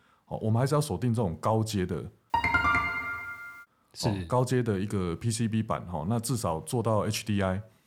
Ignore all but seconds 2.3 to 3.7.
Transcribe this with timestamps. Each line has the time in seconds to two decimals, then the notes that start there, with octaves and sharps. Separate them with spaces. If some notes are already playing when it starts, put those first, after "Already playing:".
2.34 A#5
2.44 C7
2.54 F6
2.64 D6
2.75 C7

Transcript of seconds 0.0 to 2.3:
哦，我们还是要锁定这种高阶的，